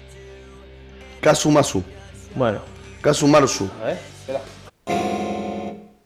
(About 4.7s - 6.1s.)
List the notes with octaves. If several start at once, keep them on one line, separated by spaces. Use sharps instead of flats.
C2 F2 G#2 C#3 F3 F#3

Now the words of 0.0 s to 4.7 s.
Kasumasu. Bueno. Kasumarsu. A ver. Espera.